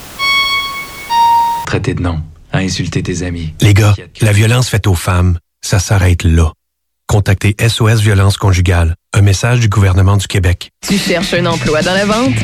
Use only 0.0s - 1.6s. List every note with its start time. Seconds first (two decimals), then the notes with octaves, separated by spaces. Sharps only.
0.21 C#6
1.10 A#5